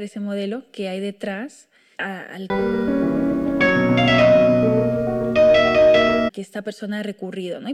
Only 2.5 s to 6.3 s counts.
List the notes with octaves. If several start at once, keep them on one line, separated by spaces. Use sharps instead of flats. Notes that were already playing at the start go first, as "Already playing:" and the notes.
Already playing: G3 B4
A#3
A#3
C#4
E3
C#4
C#4
C#4
F#3 C#5
B2
B2
F5
F#3 E5
F#3 D#5
B2
B2
A3
A#3
A#3
F#4
A#3
D#4 D#5
A#3 E5
F#4
D#4 D#5
A#3 E5
A#3